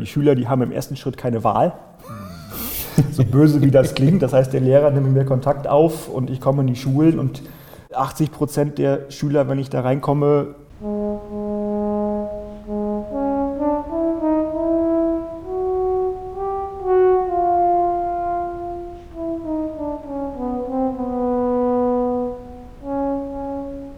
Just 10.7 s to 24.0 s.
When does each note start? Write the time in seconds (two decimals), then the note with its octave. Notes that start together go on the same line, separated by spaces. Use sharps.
10.82 G#3
11.27 G#3
12.67 G#3
13.13 C#4
13.59 D4
13.90 E4
14.20 D#4
14.52 E4
15.44 F#4
16.35 G4
16.83 F#4
17.28 F4
19.14 E4
19.44 D#4
19.75 D4
20.06 C#4
20.37 B3
20.68 C4
20.98 B3
22.83 C#4
23.29 C#4